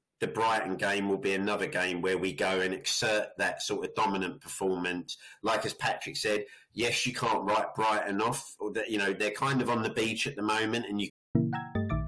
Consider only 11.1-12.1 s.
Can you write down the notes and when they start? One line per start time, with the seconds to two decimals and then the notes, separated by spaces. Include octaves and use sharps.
11.35 A#2 C#3 E3 A#3 E4
11.53 F#5 G5 A#5 E6 G#6
11.75 G2 A3 G4 D#5 A6
11.89 A#1 D#3 E5 D6 A6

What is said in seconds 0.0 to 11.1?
the Brighton game will be another game where we go and exert that sort of dominant performance? Like as Patrick said, yes, you can't write Brighton off. Or that you know they're kind of on the beach at the moment, and you